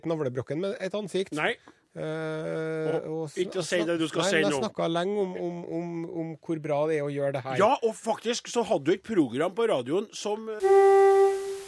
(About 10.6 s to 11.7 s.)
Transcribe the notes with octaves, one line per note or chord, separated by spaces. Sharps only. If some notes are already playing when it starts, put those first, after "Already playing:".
G4